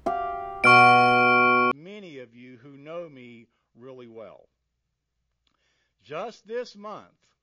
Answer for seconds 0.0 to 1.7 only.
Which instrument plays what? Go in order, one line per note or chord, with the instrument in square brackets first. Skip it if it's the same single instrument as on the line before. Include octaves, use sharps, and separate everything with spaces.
[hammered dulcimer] G4 F5
[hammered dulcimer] B2 [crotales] C#6 F6 D7